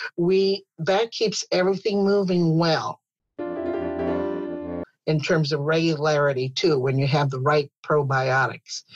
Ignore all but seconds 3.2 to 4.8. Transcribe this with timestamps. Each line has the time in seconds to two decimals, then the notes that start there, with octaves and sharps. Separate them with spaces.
3.39 F2 D4 F4
3.56 F2 E4 G4
3.66 F4
3.73 F2 E4 G4
3.82 D4 F4
3.90 F2
3.99 E4 G4
4.07 G3 D4 F4
4.24 F2
4.42 F2
4.58 F2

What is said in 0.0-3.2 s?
we that keeps everything moving well